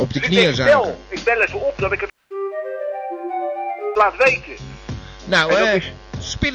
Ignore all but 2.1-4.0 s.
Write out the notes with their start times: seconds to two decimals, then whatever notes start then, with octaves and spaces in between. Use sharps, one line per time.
2.31 G4
2.51 D#5
2.64 C5
2.79 D5
2.93 G5
3.10 F4
3.29 F#5
3.41 D5
3.55 G5
3.68 F5
3.80 G#4